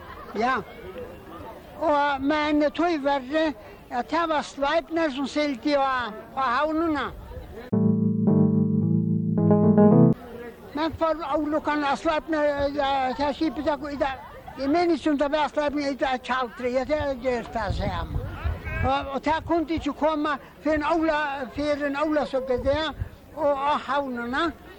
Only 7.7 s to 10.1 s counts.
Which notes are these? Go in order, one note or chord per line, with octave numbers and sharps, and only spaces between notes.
A2 E3 G3 A3
G#2 D#3 G3 A3
A2 E3
G#2 E3 G#3
G#3
G3 A3
G#3 A#3
C3 E3 A3 B3